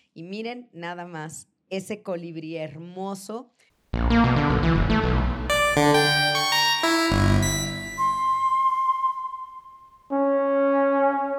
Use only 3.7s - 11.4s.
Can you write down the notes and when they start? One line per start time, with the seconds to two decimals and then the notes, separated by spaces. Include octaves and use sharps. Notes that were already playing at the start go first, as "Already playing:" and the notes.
3.93 A#1
4.10 A#3
4.24 B2
4.36 D3
4.50 B1
4.63 E3
4.75 F#1
4.90 A3
5.04 B1
5.50 D5
5.77 D3
5.94 G5
6.35 C#6
6.52 A#5
6.83 E4
7.10 G1
7.43 B6
7.98 C6
10.12 C#4